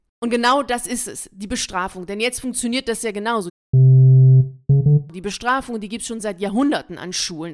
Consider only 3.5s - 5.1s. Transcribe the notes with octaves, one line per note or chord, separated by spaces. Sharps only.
C3
C#3
D3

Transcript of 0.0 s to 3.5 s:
Und genau das ist es, die Bestrafung. Denn jetzt funktioniert das ja genauso.